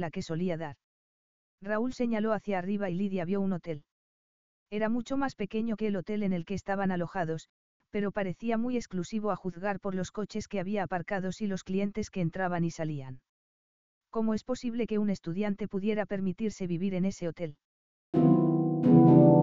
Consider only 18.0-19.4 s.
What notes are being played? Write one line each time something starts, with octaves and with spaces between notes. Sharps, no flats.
D#3 F#3 B3 C4 E4 F4
C#3 E3 F3 G3 B3 C#4
B3 C4 D4 D#4 G4